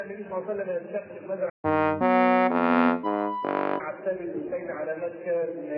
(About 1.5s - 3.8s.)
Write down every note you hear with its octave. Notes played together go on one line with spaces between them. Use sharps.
G2 D#3
F#3 B3
F2
G#2 B5
G1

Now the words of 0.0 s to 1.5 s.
النبي صلى الله عليه وسلم يستخلف مثلا